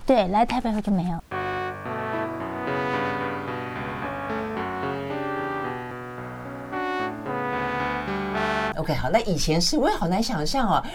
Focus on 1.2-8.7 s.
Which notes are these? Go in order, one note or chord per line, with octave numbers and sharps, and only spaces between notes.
G1 F#4
G1
B2 A3
E4
F#2 B3
C#3
G2
G2
B2
C#2
G1 C#4
A3
F#2 F#4
C#3
D4 G4
E2
B2
B2
B1
C#4
D4 F#4
A2
C#3 B3
D2
D2
G3
D2 A3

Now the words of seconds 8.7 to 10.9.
OK，好，那以前是我也好难想象哦。